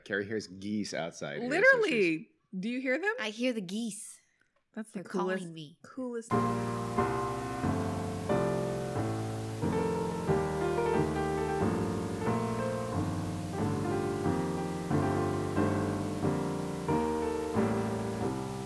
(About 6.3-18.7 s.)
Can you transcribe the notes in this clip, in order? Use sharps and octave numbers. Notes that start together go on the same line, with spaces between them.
A#1 A#2 G3 A#3 C6
C2 A#2 G3 C6
G1 F2 D3 A3
C2 C3 F3 A3 D5
A1 A2 A3
F1 F2 D#3 A#4
A4
A#4
A#4
A4
D#2 D#3 G3 A#3 G4
F4
A#4
A4
D#2 D#3 A3 G4
G4
A4
G4
A1 G2 F3 A#3 A4
A4
A#1 A#2 A3 A#4
C5
G1 F2 D#3
G4
A1 G2 D3 A4
F4
G4
F2 D#3 A#3 G4
G4
G1 F2 D3 A3 F4
G4
F4
G1 G2 D#3 A3 C5
F2 D3 G3 A#3
D#2 D#3 A#3 A#4
A4
A1 A2 G3 A#3
C2 C3 G3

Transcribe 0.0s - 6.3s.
Carrie hears geese outside. here, so she's- Literally. Do you hear them? I hear the geese. That's the They're coolest, calling me. coolest